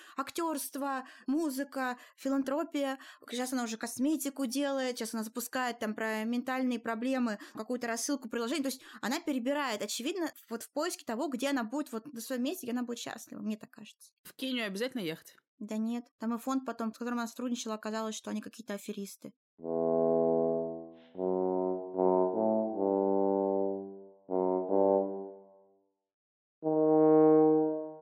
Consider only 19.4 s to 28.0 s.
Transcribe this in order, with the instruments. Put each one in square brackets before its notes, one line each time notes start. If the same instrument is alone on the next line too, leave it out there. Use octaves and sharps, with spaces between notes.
[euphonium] E2
F#2
F#2
A2
G2
F#2
G2
D#3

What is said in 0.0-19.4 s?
актерство, музыка, филантропия, сейчас она уже косметику делает, сейчас она запускает там про ментальные проблемы, какую-то рассылку приложений, то есть она перебирает выбирает, очевидно, вот в поиске того, где она будет, вот на своем месте, где она будет счастлива, мне так кажется. В Кению обязательно ехать? Да нет. Там и фонд потом, с которым она сотрудничала, оказалось, что они какие-то аферисты.